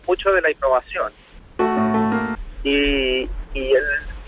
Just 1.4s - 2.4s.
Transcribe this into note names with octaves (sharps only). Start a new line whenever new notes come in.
A3 F#4
A2
A3
A#3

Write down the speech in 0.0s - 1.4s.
mucho de la innovación.